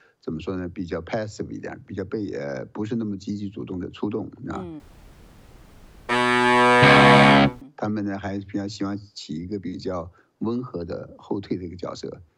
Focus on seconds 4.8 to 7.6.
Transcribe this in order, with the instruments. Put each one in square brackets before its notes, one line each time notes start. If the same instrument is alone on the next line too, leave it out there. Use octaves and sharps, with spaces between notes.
[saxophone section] B2
[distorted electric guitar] C#2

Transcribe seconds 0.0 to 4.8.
怎么说呢？比较 passive 一点，比较被呃不是那么积极主动的出动啊。